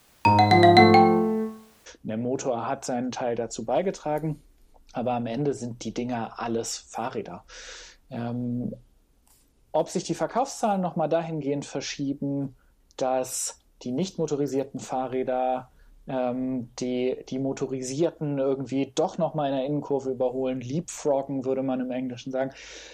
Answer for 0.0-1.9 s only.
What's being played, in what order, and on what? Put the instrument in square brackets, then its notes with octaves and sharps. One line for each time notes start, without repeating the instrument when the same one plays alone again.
[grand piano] G#2 [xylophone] A#5
[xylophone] F#5
[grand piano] F3 [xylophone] F#5
[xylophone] F5
[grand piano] A3 [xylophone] F#5
[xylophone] G5